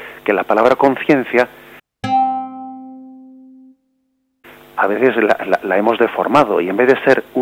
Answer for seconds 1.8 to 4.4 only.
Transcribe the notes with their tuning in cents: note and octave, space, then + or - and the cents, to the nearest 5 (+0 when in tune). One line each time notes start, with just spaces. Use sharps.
C4 -5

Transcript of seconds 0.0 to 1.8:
que la palabra conciencia